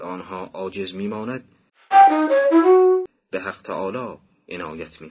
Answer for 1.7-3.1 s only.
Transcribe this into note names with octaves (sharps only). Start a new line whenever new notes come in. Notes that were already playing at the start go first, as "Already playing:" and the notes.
G5
D#4
C#5
E4
F#4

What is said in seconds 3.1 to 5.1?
به حق تعالی عنایت می